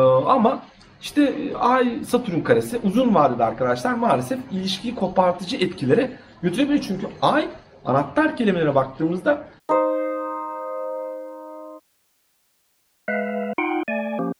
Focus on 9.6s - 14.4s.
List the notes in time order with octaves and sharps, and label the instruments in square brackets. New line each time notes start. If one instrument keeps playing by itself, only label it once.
[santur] D#4 C5
[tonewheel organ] G#3 B4 E5 F5
D#4 F4 F#5 G5
A3 D5 G#5
F3 A#3 C#4 G4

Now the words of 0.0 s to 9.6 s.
ama işte Ay Satürn karesi uzun vadede arkadaşlar maalesef ilişkiyi kopartıcı etkilere götürebiliyor. Çünkü Ay anahtar kelimelere baktığımızda